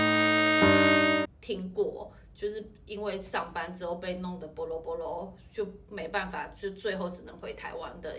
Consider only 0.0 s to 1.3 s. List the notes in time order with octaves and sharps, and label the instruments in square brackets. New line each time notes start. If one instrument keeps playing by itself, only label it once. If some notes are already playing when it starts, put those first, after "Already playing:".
Already playing: [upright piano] A2 [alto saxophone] D#4
[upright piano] G2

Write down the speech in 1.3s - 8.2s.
听过，就是因为上班之后被弄得波罗波罗，就没办法，就最后只能回台湾的。